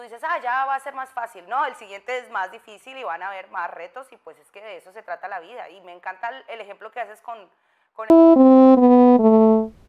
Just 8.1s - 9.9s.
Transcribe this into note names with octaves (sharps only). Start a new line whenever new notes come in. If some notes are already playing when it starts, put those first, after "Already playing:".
Already playing: E4
C4
B3
A3